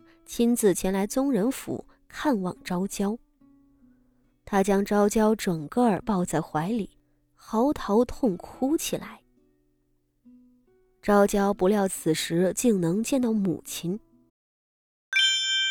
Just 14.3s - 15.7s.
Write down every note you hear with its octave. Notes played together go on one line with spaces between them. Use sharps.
G6 D7 G7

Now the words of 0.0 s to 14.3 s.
亲自前来宗人府。看望昭娇，他将昭娇整个儿抱在怀里，嚎啕痛哭起来。昭娇不料此时竟能见到母亲，